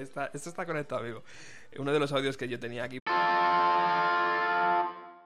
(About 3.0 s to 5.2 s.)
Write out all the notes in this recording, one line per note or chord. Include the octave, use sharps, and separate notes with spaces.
F4 A4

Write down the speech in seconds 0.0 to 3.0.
está. Esto está conectado, amigo. Uno de los audios que yo tenía aquí